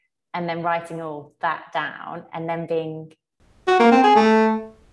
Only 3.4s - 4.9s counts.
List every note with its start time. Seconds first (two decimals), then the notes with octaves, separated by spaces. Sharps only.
3.68 F#4
3.80 A#3
3.92 C4
4.03 G#4
4.15 A3